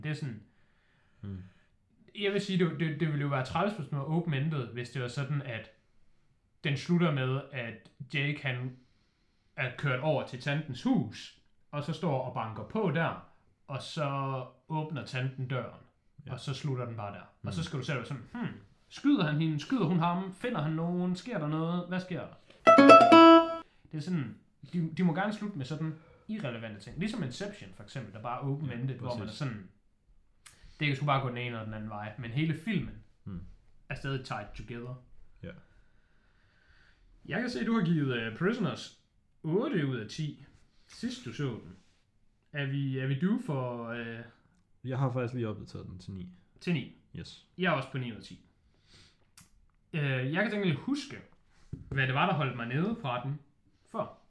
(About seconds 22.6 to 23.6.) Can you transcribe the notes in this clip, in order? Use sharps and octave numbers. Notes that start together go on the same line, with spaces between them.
E5
C#4
E5
F5
E4